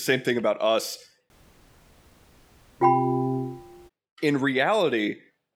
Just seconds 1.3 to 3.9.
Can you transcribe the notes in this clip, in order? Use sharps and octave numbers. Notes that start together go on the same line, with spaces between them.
C3 F4 G5 B5